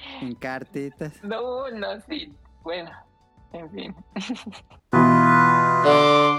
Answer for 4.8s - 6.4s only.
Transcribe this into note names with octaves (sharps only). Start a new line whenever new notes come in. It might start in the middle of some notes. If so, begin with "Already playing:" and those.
B2 E3 F4 B4
D3 C6 D6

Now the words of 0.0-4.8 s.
En cartitas. No, no, sí, bueno, en fin.